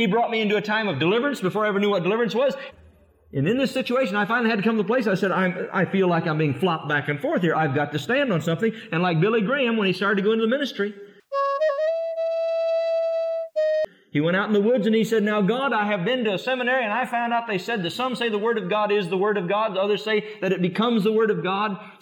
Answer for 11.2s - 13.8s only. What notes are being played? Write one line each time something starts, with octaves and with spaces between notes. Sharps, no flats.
C#5
D#5
C#5
D#5
E5
E5
D#5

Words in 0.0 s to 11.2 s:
He brought me into a time of deliverance before I ever knew what deliverance was. And in this situation, I finally had to come to the place I said, I feel like I'm being flopped back and forth here. I've got to stand on something. And like Billy Graham, when he started to go into the ministry,